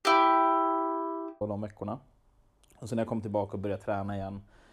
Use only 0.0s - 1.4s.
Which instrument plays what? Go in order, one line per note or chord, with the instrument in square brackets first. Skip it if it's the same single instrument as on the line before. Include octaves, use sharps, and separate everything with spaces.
[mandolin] E4 G4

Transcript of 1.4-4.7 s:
av de veckorna. Och sen när jag kom tillbaka och började träna igen